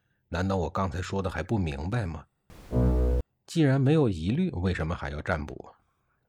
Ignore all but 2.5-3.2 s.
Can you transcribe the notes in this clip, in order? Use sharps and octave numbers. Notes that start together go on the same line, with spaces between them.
B1 B2